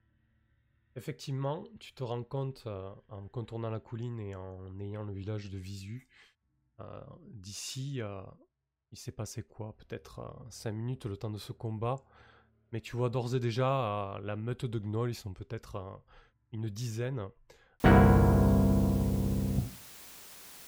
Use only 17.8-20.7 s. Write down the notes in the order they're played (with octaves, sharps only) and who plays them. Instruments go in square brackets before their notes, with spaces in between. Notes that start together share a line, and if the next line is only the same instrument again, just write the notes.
[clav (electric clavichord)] G1 C2 A#3 E4 F#5